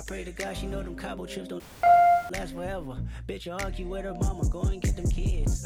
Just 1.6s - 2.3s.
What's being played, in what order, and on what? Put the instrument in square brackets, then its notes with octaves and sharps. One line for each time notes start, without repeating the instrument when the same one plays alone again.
[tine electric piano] F5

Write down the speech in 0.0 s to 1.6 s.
pray to God she know them cobble trips don't